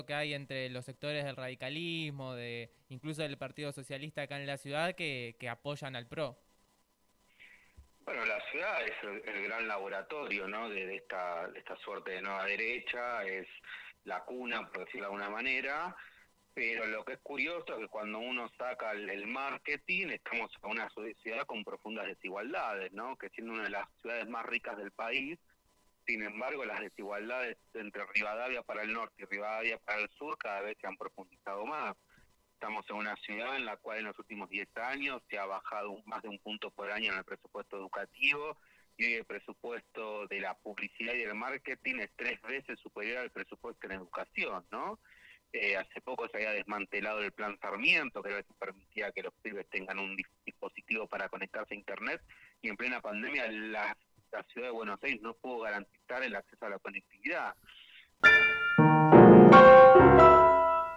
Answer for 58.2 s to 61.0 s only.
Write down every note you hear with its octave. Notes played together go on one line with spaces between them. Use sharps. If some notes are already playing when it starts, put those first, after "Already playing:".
F6 A6 D7
D#3
B2 D3 F3 F#3 G#3 A#3
C5 G5 C#6 F6
C#2 F#4
E5 B5 E6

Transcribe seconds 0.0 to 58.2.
que hay entre los sectores del radicalismo, de incluso del Partido Socialista acá en la ciudad, que, que apoyan al PRO. Bueno, la ciudad es el, gran laboratorio ¿no? de, esta, esta suerte de nueva derecha, es la cuna, por decirlo de alguna manera, pero lo que es curioso es que cuando uno saca el, marketing, estamos en una ciudad con profundas desigualdades, ¿no? que siendo una de las ciudades más ricas del país, sin embargo las desigualdades entre Rivadavia para el norte y Rivadavia para el sur cada vez se han profundizado más. Estamos en una ciudad en la cual en los últimos 10 años se ha bajado más de un punto por año en el presupuesto educativo y el presupuesto de la publicidad y del marketing es tres veces superior al presupuesto en educación, ¿no? Eh, hace poco se había desmantelado el plan Sarmiento, que permitía que los pibes tengan un dispositivo para conectarse a Internet, y en plena pandemia la, ciudad de Buenos Aires no pudo garantizar el acceso a la conectividad.